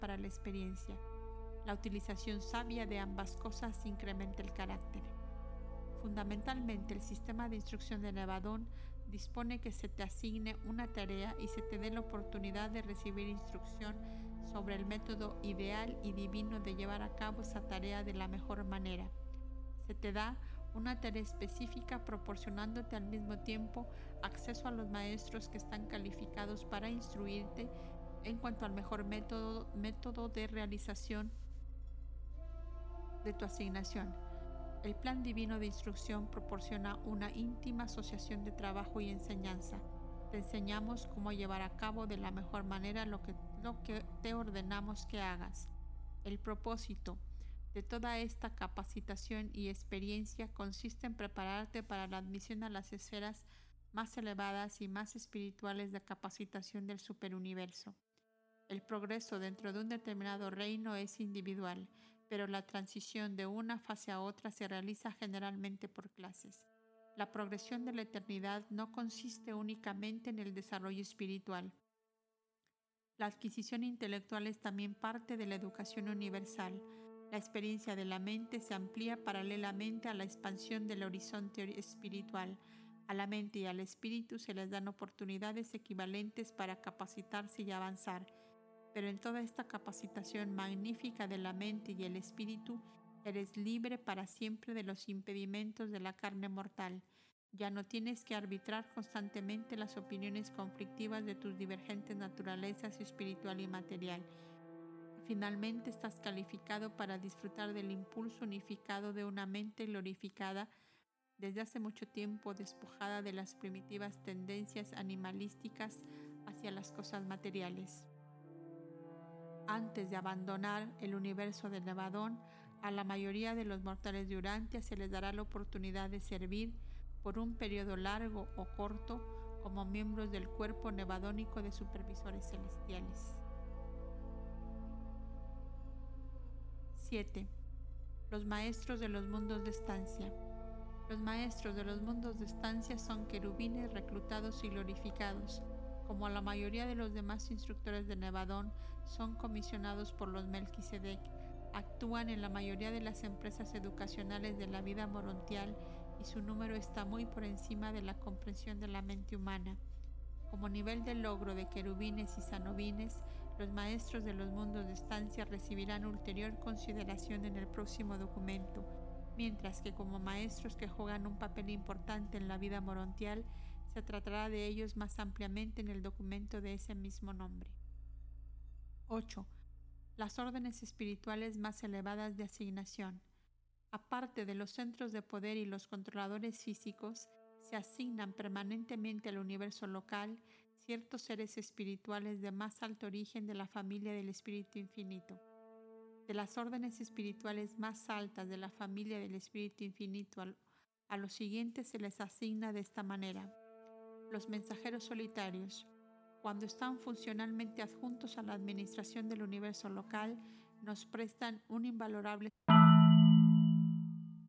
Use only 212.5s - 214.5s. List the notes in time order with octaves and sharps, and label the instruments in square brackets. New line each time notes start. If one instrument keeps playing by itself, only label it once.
[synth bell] E3 A3 F#7